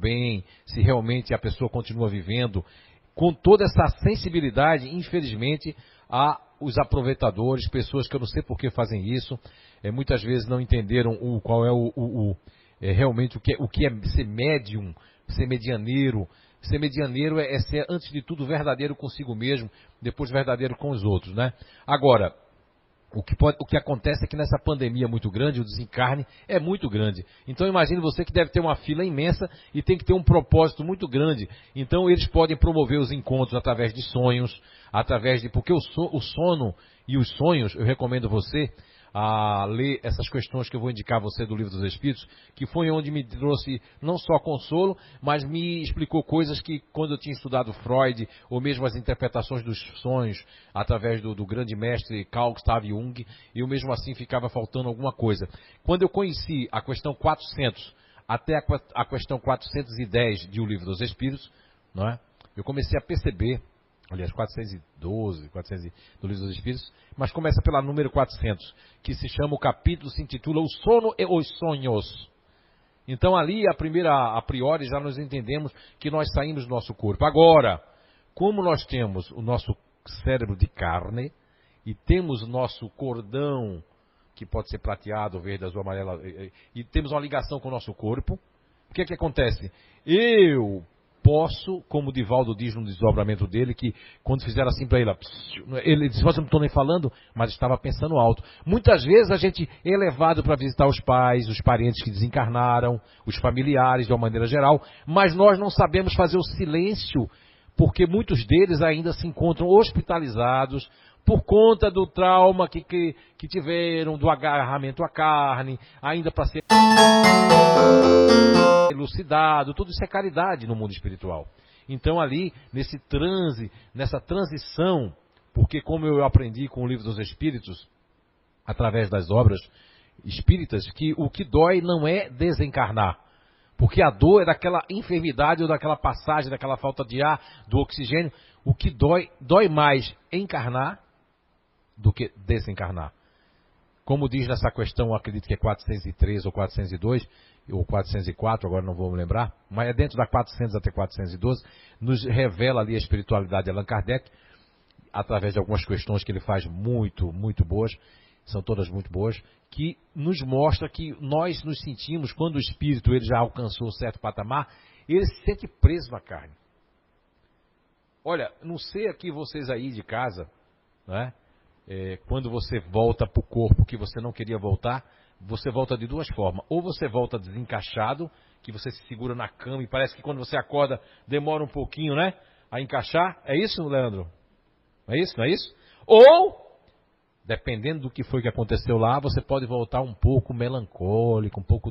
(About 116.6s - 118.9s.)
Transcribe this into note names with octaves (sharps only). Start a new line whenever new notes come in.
A3 A5 B5
A5
A3 G#5 A#5
F#3 A#5 C6
E3 A5 B5
F2
F2
A#3
F3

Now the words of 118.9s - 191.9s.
elucidado, tudo isso é caridade no mundo espiritual. Então ali, nesse transe, nessa transição, porque como eu aprendi com o livro dos Espíritos, através das obras espíritas, que o que dói não é desencarnar. Porque a dor é daquela enfermidade ou daquela passagem, daquela falta de ar, do oxigênio. O que dói, dói mais encarnar do que desencarnar. Como diz nessa questão, acredito que é 403 ou 402, ou 404, agora não vou me lembrar, mas é dentro da 400 até 412, nos revela ali a espiritualidade de Allan Kardec, através de algumas questões que ele faz muito, muito boas, são todas muito boas, que nos mostra que nós nos sentimos, quando o espírito ele já alcançou um certo patamar, ele se sente preso na carne. Olha, não sei aqui vocês aí de casa, né? É, quando você volta para o corpo que você não queria voltar, você volta de duas formas. Ou você volta desencaixado, que você se segura na cama e parece que quando você acorda demora um pouquinho, né? A encaixar. É isso, Leandro? É isso? Não é isso? Ou, dependendo do que foi que aconteceu lá, você pode voltar um pouco melancólico, um pouco